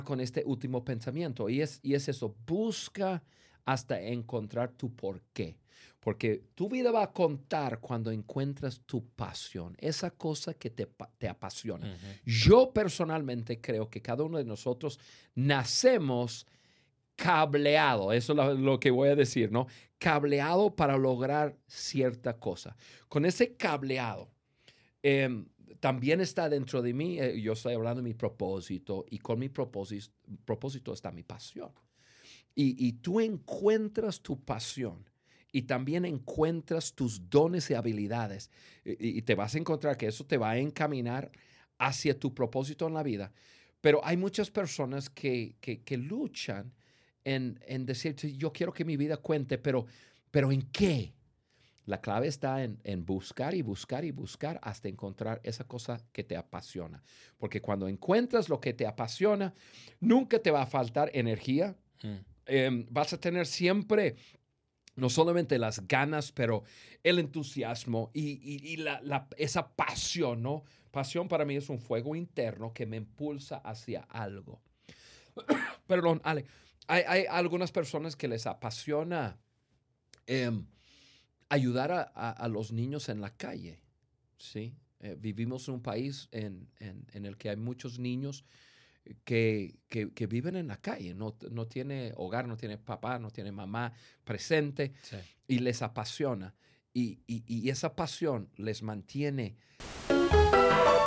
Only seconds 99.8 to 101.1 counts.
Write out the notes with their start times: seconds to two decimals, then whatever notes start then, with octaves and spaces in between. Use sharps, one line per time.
100.10 C#4 F4
100.31 D#2 G#4 G#5
100.53 B3 G4 B4 E5 B5 E6
100.70 G#1
100.86 D5 A5 C#6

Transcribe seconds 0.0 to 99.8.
con este último pensamiento y es, y es eso, busca hasta encontrar tu por qué. Porque tu vida va a contar cuando encuentras tu pasión, esa cosa que te, te apasiona. Yo personalmente creo que cada uno de nosotros nacemos cableado, eso es lo, que voy a decir, ¿no? Cableado para lograr cierta cosa. Con ese cableado, em, también está dentro de mí, eh, yo estoy hablando de mi propósito y con mi propósito, propósito está mi pasión. Y, tú encuentras tu pasión y también encuentras tus dones y habilidades y, te vas a encontrar que eso te va a encaminar hacia tu propósito en la vida. Pero hay muchas personas que, que luchan en, en decirte, yo quiero que mi vida cuente, pero, pero ¿en qué? La clave está en, buscar y buscar y buscar hasta encontrar esa cosa que te apasiona. Porque cuando encuentras lo que te apasiona, nunca te va a faltar energía. Mm. Em, vas a tener siempre no solamente las ganas, pero el entusiasmo y, esa pasión, ¿no? Pasión para mí es un fuego interno que me impulsa hacia algo. Perdón, Ale hay, algunas personas que les apasiona em, ayudar a, los niños en la calle. ¿sí? Eh, vivimos en un país en, el que hay muchos niños que, viven en la calle, no, no, tiene hogar, no tiene papá, no tiene mamá presente y les apasiona. Y, esa pasión les mantiene